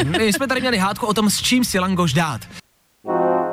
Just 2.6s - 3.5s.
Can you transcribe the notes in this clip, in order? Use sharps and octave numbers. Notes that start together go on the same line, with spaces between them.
G#2 F3 C4 D#4 F#4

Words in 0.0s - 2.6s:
My jsme tady měli hádku o tom, s čím si langoš dát.